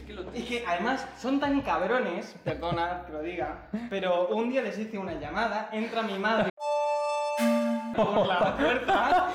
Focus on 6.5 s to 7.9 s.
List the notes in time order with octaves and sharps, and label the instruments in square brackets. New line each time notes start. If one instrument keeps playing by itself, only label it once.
[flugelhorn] D5 [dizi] A5
[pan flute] A#3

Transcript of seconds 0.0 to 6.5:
que lo Y que además son tan cabrones, perdona que lo diga, pero un día les hice una llamada, entra mi madre